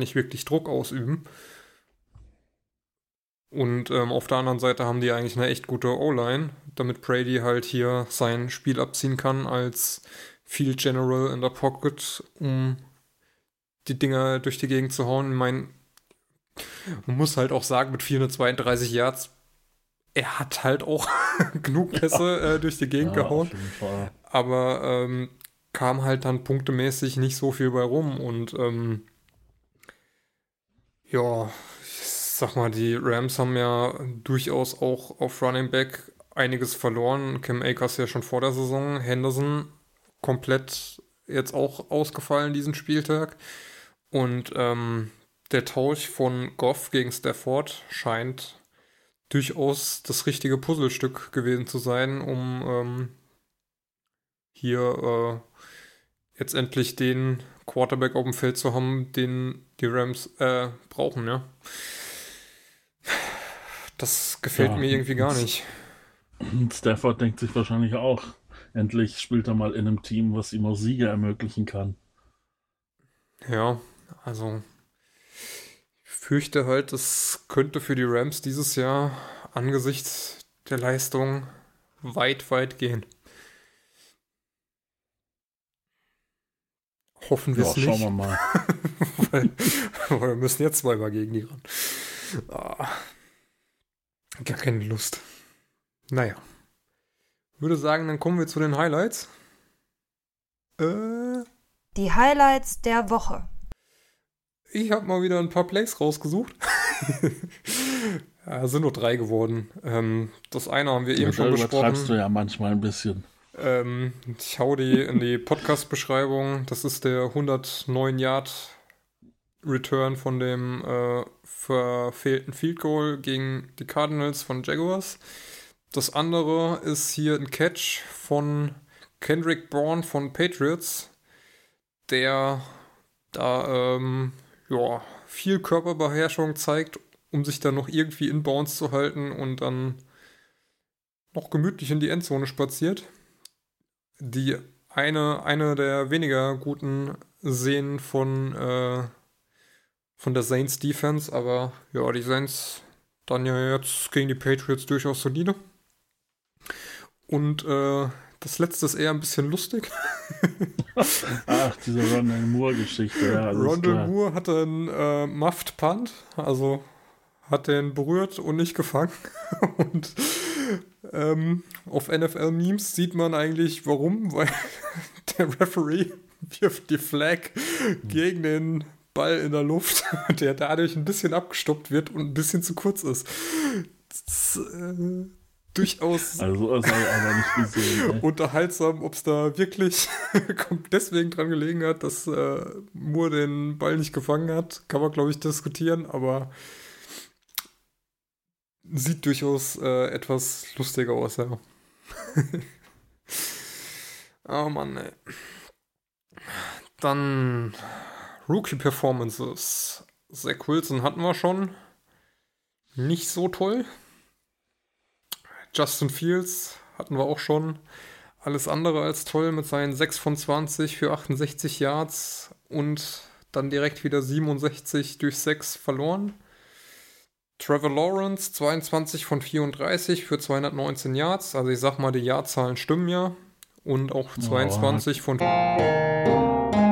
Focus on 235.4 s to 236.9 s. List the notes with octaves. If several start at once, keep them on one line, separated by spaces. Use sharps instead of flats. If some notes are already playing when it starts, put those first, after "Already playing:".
Already playing: C2 A#2 F3 G#3
D#3
D2 C3 G3 A#3
G#3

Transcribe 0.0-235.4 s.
nicht wirklich Druck ausüben. Und ähm, auf der anderen Seite haben die eigentlich eine echt gute O-Line, damit Brady halt hier sein Spiel abziehen kann als Field General in der Pocket, um die Dinger durch die Gegend zu hauen. Ich meine, man muss halt auch sagen, mit 432 Yards, er hat halt auch genug Pässe ja. äh, durch die Gegend ja, gehauen. Aber ähm, kam halt dann punktemäßig nicht so viel bei rum und ähm, ja, ich sag mal, die Rams haben ja durchaus auch auf Running Back einiges verloren. Cam Akers ja schon vor der Saison, Henderson komplett jetzt auch ausgefallen diesen Spieltag und ähm, der Tausch von Goff gegen Stafford scheint durchaus das richtige Puzzlestück gewesen zu sein, um ähm, hier äh, jetzt endlich den Quarterback auf dem Feld zu haben, den die Rams äh, brauchen, ja. Das gefällt ja, mir irgendwie gar nicht. Stafford denkt sich wahrscheinlich auch, endlich spielt er mal in einem Team, was ihm auch Siege ermöglichen kann. Ja, also fürchte halt, es könnte für die Rams dieses Jahr angesichts der Leistung weit, weit gehen. Hoffen wir es nicht. Schauen wir mal. weil, weil, wir müssen jetzt zweimal gegen die ran. Ah, gar keine Lust. Naja. Würde sagen, dann kommen wir zu den Highlights. Äh, die Highlights der Woche. Ich habe mal wieder ein paar Plays rausgesucht. ja, sind nur drei geworden. Ähm, das eine haben wir eben schon besprochen. übertreibst du ja manchmal ein bisschen. Ähm, ich hau die in die Podcast-Beschreibung. Das ist der 109 Yard Return von dem äh, verfehlten Field Goal gegen die Cardinals von Jaguars. Das andere ist hier ein Catch von Kendrick Bourne von Patriots, der da ähm, ja, viel Körperbeherrschung zeigt, um sich dann noch irgendwie in Bounce zu halten und dann noch gemütlich in die Endzone spaziert die eine, eine der weniger guten Szenen von, äh, von der Saints Defense, aber ja, die Saints dann ja jetzt gegen die Patriots durchaus solide. Und äh, das letzte ist eher ein bisschen lustig. Ach, diese Rondell Moore-Geschichte. Ja, Rondell Moore hatte einen äh, Muffed Punt, also hat den berührt und nicht gefangen. und ähm, auf NFL-Memes sieht man eigentlich, warum, weil der Referee wirft die Flag gegen den Ball in der Luft, der dadurch ein bisschen abgestoppt wird und ein bisschen zu kurz ist. Das, äh, durchaus Also gesehen. unterhaltsam, ob es da wirklich deswegen dran gelegen hat, dass äh, Moore den Ball nicht gefangen hat, kann man glaube ich diskutieren, aber sieht durchaus äh, etwas lustiger aus, ja. oh Mann, ey. Dann Rookie Performances. Zach Wilson hatten wir schon. Nicht so toll. Justin Fields hatten wir auch schon. Alles andere als toll mit seinen 6 von 20 für 68 Yards und dann direkt wieder 67 durch 6 verloren. Trevor Lawrence 22 von 34 für 219 Yards. Also ich sag mal, die Jahrzahlen stimmen ja. Und auch 22 von